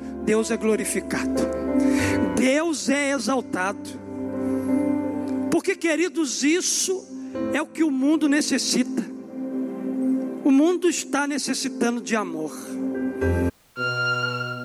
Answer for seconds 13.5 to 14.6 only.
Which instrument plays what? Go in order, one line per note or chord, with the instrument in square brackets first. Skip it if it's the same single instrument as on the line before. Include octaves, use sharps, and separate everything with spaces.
[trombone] B2 [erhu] F6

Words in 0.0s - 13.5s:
Deus é glorificado, Deus é exaltado, porque, queridos, isso é o que o mundo necessita. O mundo está necessitando de amor.